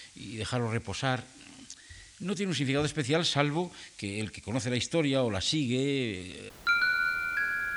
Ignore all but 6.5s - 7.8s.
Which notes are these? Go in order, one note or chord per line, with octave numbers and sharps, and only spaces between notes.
F6 D7
F#6
G#6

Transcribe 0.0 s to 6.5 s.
y dejarlo reposar. No tiene un significado especial salvo que el que conoce la historia o la sigue